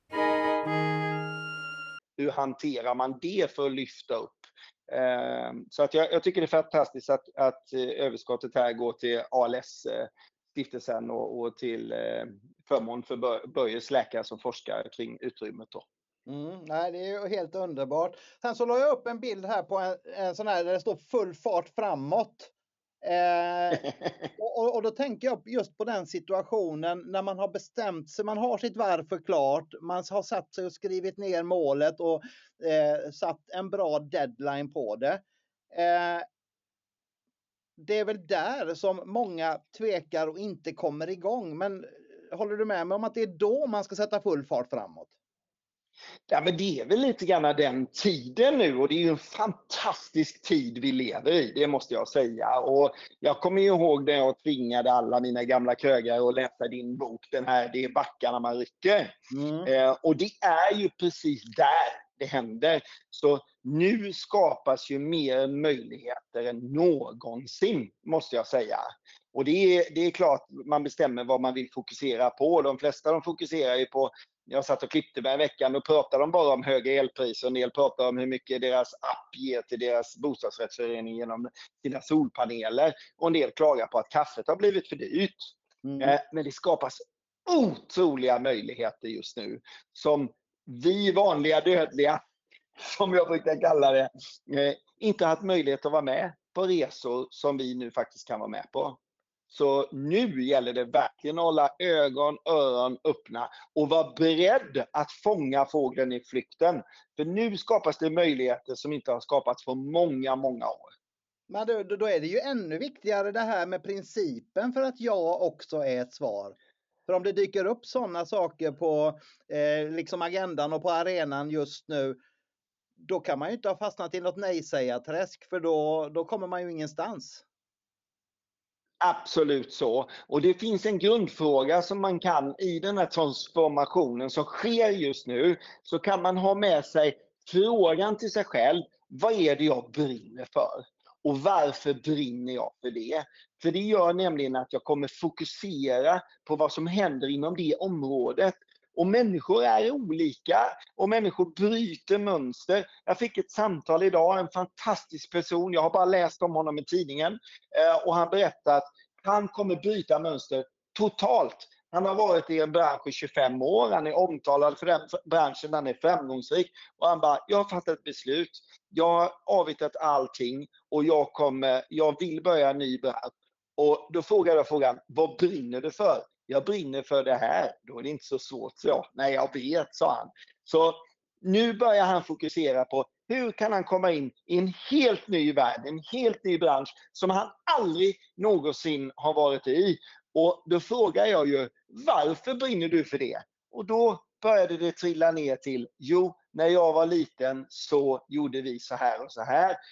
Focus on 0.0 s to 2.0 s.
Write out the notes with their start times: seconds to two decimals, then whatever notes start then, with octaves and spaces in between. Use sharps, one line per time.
0.13 D#4 G#4 A#4 D#5 G#5 B5
0.63 D#3 G#4
1.16 F6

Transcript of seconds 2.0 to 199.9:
Hur hanterar man det för att lyfta upp? Ehm, så att jag, jag, tycker det är fantastiskt att, att eh, överskottet här går till ALS-stiftelsen och, och till eh, förmån för Börjes läkare som forskar kring utrymmet. Då. Mm, nej, det är ju helt underbart. Sen så la jag upp en bild här på en, en sån här där det står full fart framåt. Eh, och, och, då tänker jag just på den situationen när man har bestämt sig, man har sitt varför klart, man har satt sig och skrivit ner målet och eh, satt en bra deadline på det. Eh, det är väl där som många tvekar och inte kommer igång. Men håller du med mig om att det är då man ska sätta full fart framåt? Ja, men det är väl lite grann den tiden nu och det är ju en fantastisk tid vi lever i, det måste jag säga. Och jag kommer ihåg när jag tvingade alla mina gamla krögare att läsa din bok, den här Det är backarna man rycker. Mm. Eh, och det är ju precis där det händer. Så nu skapas ju mer möjligheter än någonsin, måste jag säga. Och det är, det är klart man bestämmer vad man vill fokusera på. De flesta de fokuserar ju på jag satt och klippte mig i veckan och pratade de bara om höga elpriser. En del pratar om hur mycket deras app ger till deras bostadsrättsförening genom sina solpaneler. Och en del klagar på att kaffet har blivit för dyrt. Mm. Eh, men det skapas otroliga möjligheter just nu som vi vanliga dödliga, som jag brukar kalla det, eh, inte haft möjlighet att vara med på resor som vi nu faktiskt kan vara med på. Så nu gäller det verkligen att hålla ögon, öron öppna och vara beredd att fånga fågeln i flykten. För nu skapas det möjligheter som inte har skapats på många, många år. Men då, då är det ju ännu viktigare det här med principen för att ja också är ett svar. För om det dyker upp sådana saker på eh, liksom agendan och på arenan just nu, då kan man ju inte ha fastnat i något nej-sägarträsk för då, då kommer man ju ingenstans. Absolut så. Och det finns en grundfråga som man kan i den här transformationen som sker just nu, så kan man ha med sig frågan till sig själv, vad är det jag brinner för? Och varför brinner jag för det? För det gör nämligen att jag kommer fokusera på vad som händer inom det området. Och människor är olika och människor bryter mönster. Jag fick ett samtal idag, en fantastisk person, jag har bara läst om honom i tidningen. Eh, och han berättar att han kommer bryta mönster totalt. Han har varit i en bransch i 25 år, han är omtalad för den branschen, han är framgångsrik. Och han bara, jag har fattat ett beslut. Jag har avyttrat allting och jag, kommer, jag vill börja en ny bransch. Och då frågade jag frågan, vad brinner du för? Jag brinner för det här. Då är det inte så svårt, så jag. Nej, jag vet, sa han. Så nu börjar han fokusera på hur kan han komma in i en helt ny värld, en helt ny bransch som han aldrig någonsin har varit i. Och då frågar jag ju, varför brinner du för det? Och då började det trilla ner till, jo, när jag var liten så gjorde vi så här och så här.